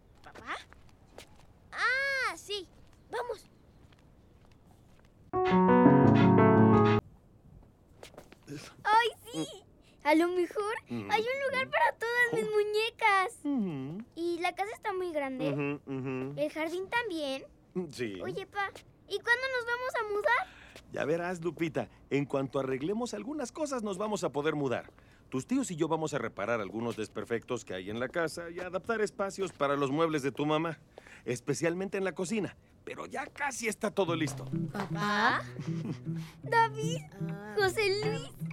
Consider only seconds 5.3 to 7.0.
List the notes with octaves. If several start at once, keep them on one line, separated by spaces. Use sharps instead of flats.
F#4
F#3
B3
C#3
A2
F#3
A3
A2
G#4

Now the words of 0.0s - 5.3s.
¿Papá? Ah, sí. Vamos.